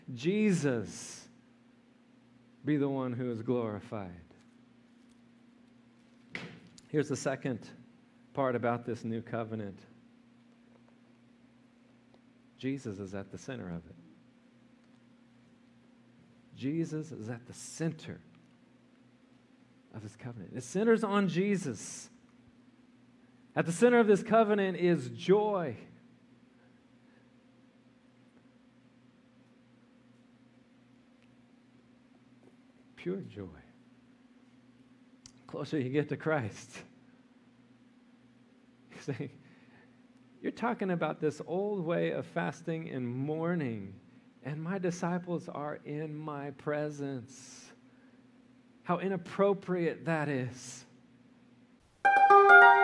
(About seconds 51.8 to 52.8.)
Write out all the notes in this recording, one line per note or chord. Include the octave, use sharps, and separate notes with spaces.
G5
G5
G4
F5
A#5